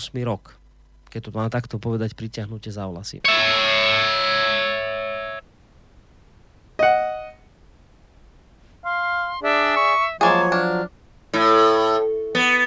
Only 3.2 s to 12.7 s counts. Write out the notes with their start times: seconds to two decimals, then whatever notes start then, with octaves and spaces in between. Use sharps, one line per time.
3.25 C#5 E5
6.79 D#5 F#5
8.85 F5 C6
9.43 D4 G#4 D5 E5
9.76 C#6
10.21 F3 F#3 G#3 A#3 G#4 C#5 A5
10.52 D4 F6
11.33 A2
12.35 B3